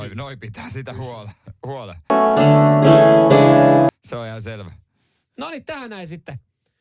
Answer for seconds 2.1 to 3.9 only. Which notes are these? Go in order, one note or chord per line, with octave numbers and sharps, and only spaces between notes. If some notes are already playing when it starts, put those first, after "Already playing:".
Already playing: F#3 A3 B3 C#4 F#4 A4
D3 A3 D4
E3 A3 C#4 G#4
C#3 E3 G#3 D4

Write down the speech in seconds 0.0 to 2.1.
Noi, noi pitää sitä huole. huole.